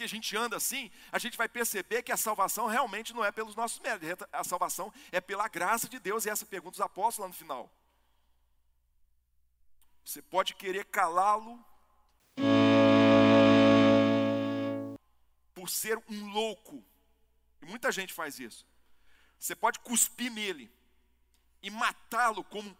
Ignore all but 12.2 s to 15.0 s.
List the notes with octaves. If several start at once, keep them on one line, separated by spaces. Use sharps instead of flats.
A2 C#4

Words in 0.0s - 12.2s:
a gente anda assim, a gente vai perceber que a salvação realmente não é pelos nossos méritos, a salvação é pela graça de Deus, e essa pergunta dos apóstolos lá no final. Você pode querer calá-lo